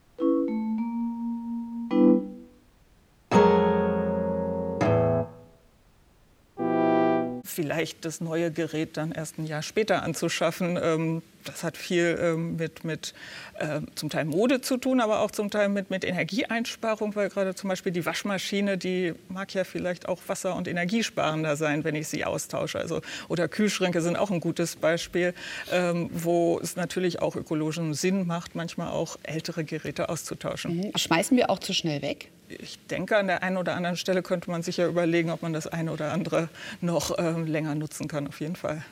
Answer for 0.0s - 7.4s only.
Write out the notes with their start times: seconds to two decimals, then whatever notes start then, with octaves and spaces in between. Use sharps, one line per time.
0.19 C#4 E4 B4
0.48 A3
0.78 A#3
1.91 G3 B3 D4 E4 B4
3.31 F2 F#3 G#3 G#4 A#4 C#5
4.81 E2 A2 C#3
6.59 B2 F3 E4 G4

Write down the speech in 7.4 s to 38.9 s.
vielleicht das neue Gerät dann erst ein Jahr später anzuschaffen. Ähm, das hat viel ähm, mit, mit äh, zum Teil Mode zu tun, aber auch zum Teil mit, mit Energieeinsparung, weil gerade zum Beispiel die Waschmaschine, die mag ja vielleicht auch wasser- und energiesparender sein, wenn ich sie austausche. Also, oder Kühlschränke sind auch ein gutes Beispiel, ähm, wo es natürlich auch ökologischen Sinn macht, manchmal auch ältere Geräte auszutauschen. Mhm. Schmeißen wir auch zu schnell weg? Ich denke, an der einen oder anderen Stelle könnte man sich ja überlegen, ob man das eine oder andere noch ähm, länger nutzen kann, auf jeden Fall.